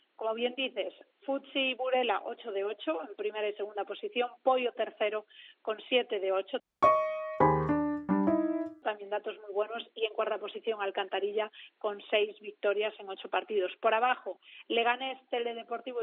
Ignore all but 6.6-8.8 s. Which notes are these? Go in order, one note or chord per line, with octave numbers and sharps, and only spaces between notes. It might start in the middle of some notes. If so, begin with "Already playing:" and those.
D#5 C#6
D#2 G4 G#4 C5 G#5 B5
D4
G3 D4
D#4 E4